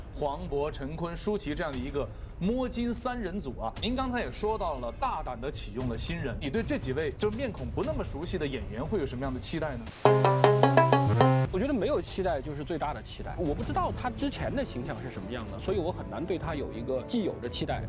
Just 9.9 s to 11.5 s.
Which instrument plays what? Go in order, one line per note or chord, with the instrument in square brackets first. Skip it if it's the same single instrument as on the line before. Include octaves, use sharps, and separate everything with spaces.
[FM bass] C3 [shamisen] G#3
[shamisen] G3
G#3
C#4
E4
C#4
[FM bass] G#2
A#2
[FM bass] C3 [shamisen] C4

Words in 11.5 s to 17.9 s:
我觉得没有期待就是最大的期待。我不知道他之前的形象是什么样的，所以我很难对他有一个既有的期待。